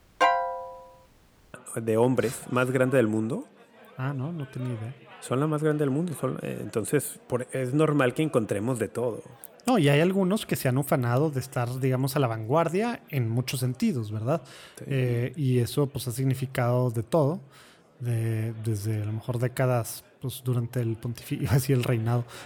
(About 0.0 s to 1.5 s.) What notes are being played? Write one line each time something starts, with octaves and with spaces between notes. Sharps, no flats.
C5 F5 G5 B5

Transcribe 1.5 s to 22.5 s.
de hombres más grande del mundo? Ah, no, no tenía idea. Son la más grande del mundo. son- eh, entonces, por- es normal que encontremos de todo. No, y hay algunos que se han ufanado de estar, digamos, a la vanguardia en muchos sentidos, ¿verdad? Sí. Eh, y eso pues ha significado de todo, de- desde a lo mejor décadas, pues durante el pontificado, el reinado,